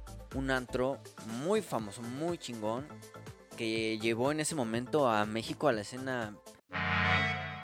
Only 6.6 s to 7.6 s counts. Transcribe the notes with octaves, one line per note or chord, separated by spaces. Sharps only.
F#2 D3 F3 G#3
E5 F#5